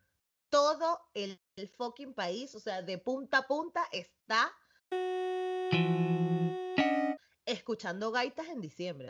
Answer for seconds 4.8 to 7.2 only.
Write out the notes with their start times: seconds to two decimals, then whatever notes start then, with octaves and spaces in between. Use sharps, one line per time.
4.92 F#4
5.72 E3 F3
6.78 C#4 D4 D#5 F#5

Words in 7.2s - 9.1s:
escuchando gaitas en diciembre.